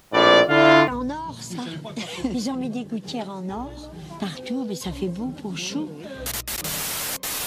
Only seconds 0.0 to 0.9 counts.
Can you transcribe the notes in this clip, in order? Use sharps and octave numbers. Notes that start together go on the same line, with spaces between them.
A#1 A2 C4 D5
D3 E4 F4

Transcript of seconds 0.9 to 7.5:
en or ça. Ils ont mis des gouttières en or partout, mais ça fait beau pour chaud.